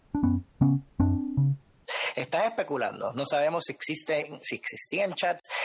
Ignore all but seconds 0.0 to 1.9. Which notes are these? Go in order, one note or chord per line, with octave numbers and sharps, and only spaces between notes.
D4
F#2 B3 C#4
C#3 B3 C#4
F#2 C4 D4
C#3